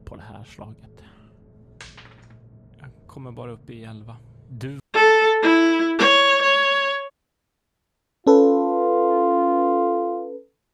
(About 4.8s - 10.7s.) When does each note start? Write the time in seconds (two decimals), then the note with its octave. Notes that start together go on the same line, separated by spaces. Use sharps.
4.94 A4
5.42 E4
5.99 C#5
6.42 C#5
8.27 C#4 F4 A4 B4